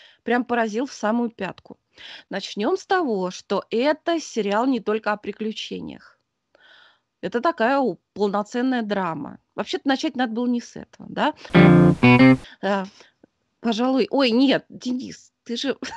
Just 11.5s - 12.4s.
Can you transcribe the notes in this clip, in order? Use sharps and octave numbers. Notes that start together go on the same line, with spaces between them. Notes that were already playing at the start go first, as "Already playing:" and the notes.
F2 D3 F3 G3
B2 B3
C3 C4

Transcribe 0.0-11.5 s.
прям поразил в самую пятку. Начнем с того, что это сериал не только о приключениях. Это такая полноценная драма. Вообще-то начать надо было не с этого, да?